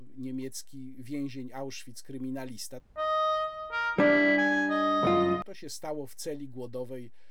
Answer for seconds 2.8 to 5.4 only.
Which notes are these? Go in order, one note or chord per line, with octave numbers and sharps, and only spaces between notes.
D#5
A#4
G3 D4 E4
G#5
D#5
C#2 F#2 F4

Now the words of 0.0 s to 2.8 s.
niemiecki więzień Auschwitz, kryminalista.